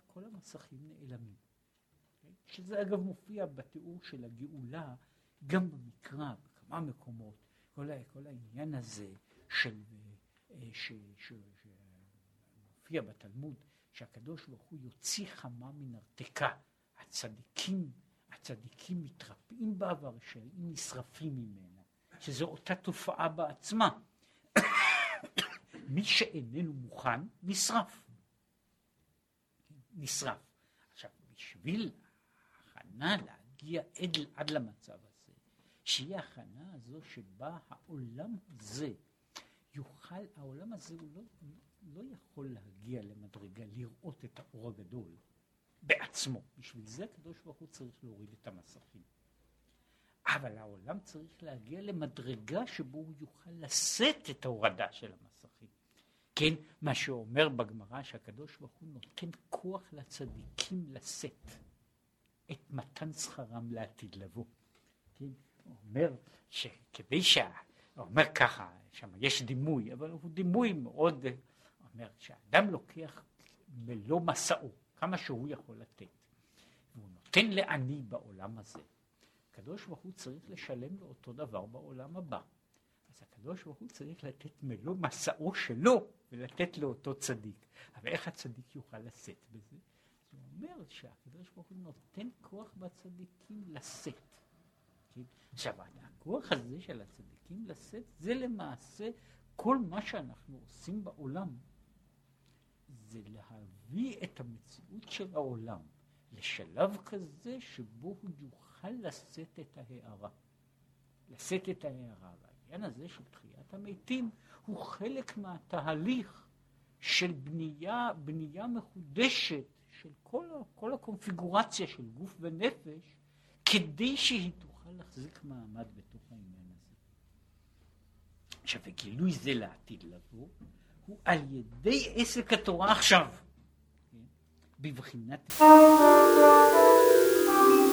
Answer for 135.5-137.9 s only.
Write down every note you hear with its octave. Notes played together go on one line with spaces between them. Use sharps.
D4 D#4
D4 F4 G4
G4 A4
G#4 A#4
D4 G4 A4
G#4 A#4
E4 A4 B4
G#4 A#4
F#4 G#4
F4 G4
F#4 G#4
D#4
C#4 G4
C4
C#4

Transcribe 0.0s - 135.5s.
כל המסכים נעלמים. כן? שזה אגב מופיע בתיאור של הגאולה גם במקרא, בכמה מקומות, כל, כל העניין הזה של, אה, ש, ש, ש, מופיע בתלמוד שהקדוש ברוך הוא יוציא חמה מן הרתקה. הצדיקים, הצדיקים מתרפאים בה והרשעים נשרפים ממנה, שזו אותה תופעה בעצמה. מי שאיננו מוכן, נשרף. נשרף. עכשיו, בשביל ההכנה להגיע עד, עד למצב הזה, שהיא ההכנה הזו שבה העולם הזה יוכל, העולם הזה הוא לא, לא יכול להגיע למדרגה, לראות את האור הגדול בעצמו. בשביל זה הקדוש ברוך הוא צריך להוריד את המסכים. אבל העולם צריך להגיע למדרגה שבו הוא יוכל לשאת את ההורדה של המסכים. כן, מה שאומר בגמרא שהקדוש ברוך הוא נותן כוח לצדיקים לשאת את מתן שכרם לעתיד לבוא. כן, הוא אומר שכדי שה... אומר ככה, שם יש דימוי, אבל הוא דימוי מאוד אומר, כשאדם לוקח מלוא מסעו, כמה שהוא יכול לתת, והוא נותן לעני בעולם הזה, הקדוש ברוך הוא צריך לשלם לו אותו דבר בעולם הבא. אז הקדוש ברוך הוא צריך לתת מלוא מסעו שלו ולתת לאותו צדיק. אבל איך הצדיק יוכל לשאת בזה? הוא אומר שהקדוש ברוך הוא נותן כוח בצדיקים לשאת. עכשיו, הכוח הזה של הצדיקים לשאת זה למעשה כל מה שאנחנו עושים בעולם. זה להביא את המציאות של העולם לשלב כזה שבו הוא יוכל לשאת את ההערה. לשאת את ההערה. והעניין הזה של תחיית המתים הוא חלק מהתהליך של בנייה, בנייה מחודשת של כל, כל הקונפיגורציה של גוף ונפש, כדי שהיא תוכל להחזיק מעמד בתוך העניין הזה. עכשיו, וגילוי זה לעתיד לבוא, הוא על ידי עסק התורה עכשיו, כן? בבחינת